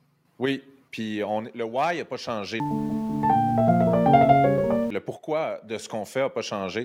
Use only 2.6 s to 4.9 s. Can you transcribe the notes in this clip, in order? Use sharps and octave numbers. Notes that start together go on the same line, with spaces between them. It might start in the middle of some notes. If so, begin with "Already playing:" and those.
Already playing: D3 A5
A3
A3
D3
A5
A#2 G5
A#2
E5
F3 F5
E5
A#3
D5
C#3 G5
F5
E5
C#3 F5
G3 C#5
C#5
A#3
D5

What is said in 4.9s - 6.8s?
Le pourquoi de ce qu'on fait n'a pas changé.